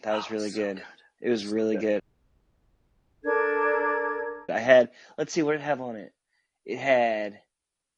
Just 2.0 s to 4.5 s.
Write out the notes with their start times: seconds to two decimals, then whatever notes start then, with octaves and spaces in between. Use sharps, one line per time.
3.24 D4 A4 A#4 G#6